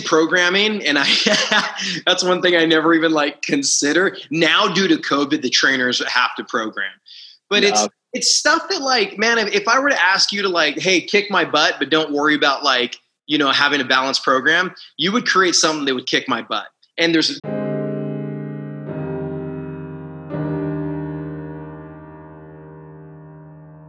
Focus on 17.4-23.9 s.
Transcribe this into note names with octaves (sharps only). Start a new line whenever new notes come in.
D3 G#3 C4 G4
F2 D#3 G3
D#2 D#3 G3 D4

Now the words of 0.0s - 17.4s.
programming and i that's one thing i never even like consider. Now due to covid the trainers have to program. But yeah. it's it's stuff that like man if, if i were to ask you to like hey kick my butt but don't worry about like you know having a balanced program you would create something that would kick my butt. And there's